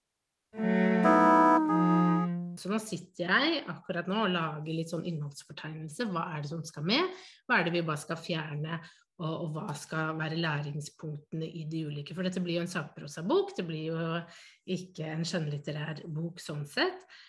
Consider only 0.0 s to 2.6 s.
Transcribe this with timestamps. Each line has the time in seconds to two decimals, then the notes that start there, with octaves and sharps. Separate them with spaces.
0.56 F#3 A3
1.04 B3 D#4 E4
1.68 F3 G#4